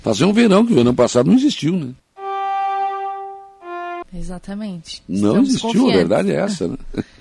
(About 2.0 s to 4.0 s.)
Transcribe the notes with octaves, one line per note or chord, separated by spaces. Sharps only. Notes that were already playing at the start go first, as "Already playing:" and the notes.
G4
F4